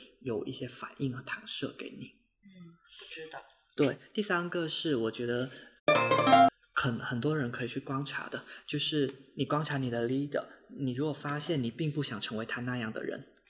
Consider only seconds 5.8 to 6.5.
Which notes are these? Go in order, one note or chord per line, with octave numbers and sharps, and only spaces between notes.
D5
A#2 C5
C5
D5
C4
F5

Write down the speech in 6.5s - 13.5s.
很很多人可以去观察的，就是你观察你的 leader，你如果发现你并不想成为他那样的人，